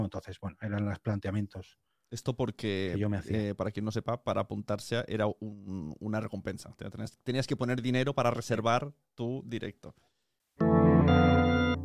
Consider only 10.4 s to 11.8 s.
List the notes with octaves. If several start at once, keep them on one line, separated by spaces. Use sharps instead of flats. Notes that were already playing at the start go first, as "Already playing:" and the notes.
F2 D3 E3 A3
B3 F5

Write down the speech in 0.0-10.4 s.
Entonces, bueno, eran los planteamientos esto porque, eh, para quien no sepa, para apuntarse era una recompensa. Tenías, que poner dinero para reservar tu directo.